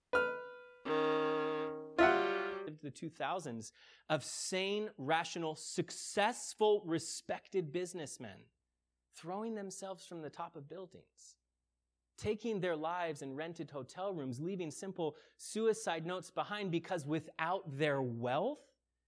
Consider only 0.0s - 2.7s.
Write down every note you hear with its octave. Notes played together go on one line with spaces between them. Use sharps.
B4 F6
D#3 C#4
F#3 G3 F4 E5 F#5